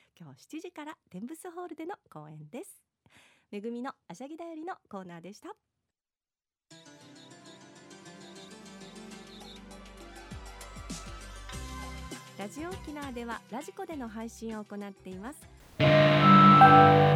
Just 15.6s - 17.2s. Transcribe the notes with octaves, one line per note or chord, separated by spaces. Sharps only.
D3 F4 D#5
G3 E6
G2 G5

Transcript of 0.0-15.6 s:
今日7時からテンブスホールでの公演です。めぐみのあしゃぎだよりのコーナーでした。ラジオ沖縄ではラジコでの配信を行っています。